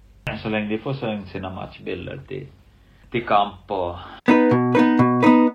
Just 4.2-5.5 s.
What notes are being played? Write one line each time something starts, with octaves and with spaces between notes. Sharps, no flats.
B3 D#4 B4
B2
B3 D#4 B4
B2
B3 D#4 B4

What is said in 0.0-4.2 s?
Så länge de får sänkt sina matchbilder till, till kamp och,